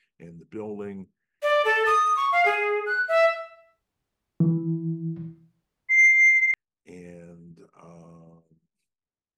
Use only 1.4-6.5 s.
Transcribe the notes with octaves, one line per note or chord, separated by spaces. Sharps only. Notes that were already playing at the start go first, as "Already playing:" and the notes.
D5
A4
D#6
C#6
F5
G#4
F#6
E5
E3
C7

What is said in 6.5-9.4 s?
and uh,